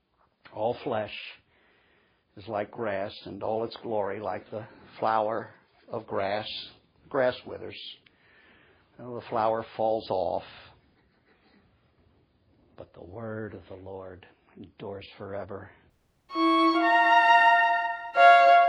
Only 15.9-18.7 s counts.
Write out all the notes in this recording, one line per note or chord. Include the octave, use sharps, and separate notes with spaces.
E4 C#6
F5 A#5
C#5 F5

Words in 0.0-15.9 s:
all flesh is like grass, and all its glory like the flower of grass. Grass withers. the flower falls off. But the word of the Lord endures forever.